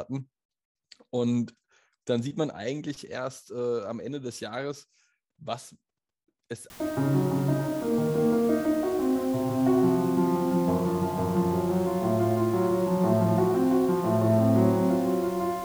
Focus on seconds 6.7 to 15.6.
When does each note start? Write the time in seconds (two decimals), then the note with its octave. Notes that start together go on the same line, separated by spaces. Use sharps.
6.80 D#4
6.97 C#3
7.14 F#3
7.31 C#3
7.48 D#4
7.65 D#4
7.82 A#3
7.98 D#3
8.14 A#3
8.32 A#3
8.49 D#4
8.65 D#4
8.83 F#4
8.99 C4
9.16 C4
9.33 C3
9.49 C3
9.66 F#4
9.83 F3
10.01 C4
10.17 F3
10.35 C4
10.51 F3
10.68 F#2
10.85 F3
11.01 F3
11.18 F#2
11.35 F3
11.52 F#3
11.69 F#3
11.86 F4
12.02 A2
12.19 F4
12.36 F4
12.53 F#3
12.71 F#3
12.87 F3
13.04 A2
13.21 F3
13.38 F#4
13.54 C4
13.71 F#4
13.88 F3
14.04 A2
14.21 A2
14.38 C4
14.55 F#3
14.73 C4
14.89 F4
15.05 F#3
15.23 F4
15.40 F4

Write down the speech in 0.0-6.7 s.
hatten. Und dann sieht man eigentlich erst äh, am Ende des Jahres, was es